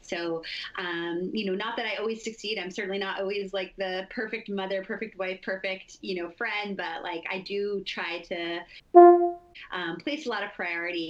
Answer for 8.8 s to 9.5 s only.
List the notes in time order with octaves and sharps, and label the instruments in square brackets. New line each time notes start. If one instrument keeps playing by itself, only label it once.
[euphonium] F4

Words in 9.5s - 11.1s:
um, place a lot of priority